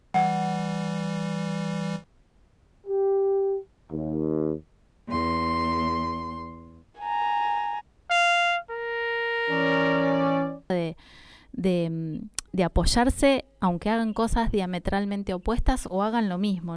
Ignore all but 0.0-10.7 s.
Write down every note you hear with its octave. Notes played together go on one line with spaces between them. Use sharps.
E3 G3 F#5
G4
D#2
E2 C6
G#5 A#5
F5
A#4
E3 C#4 D5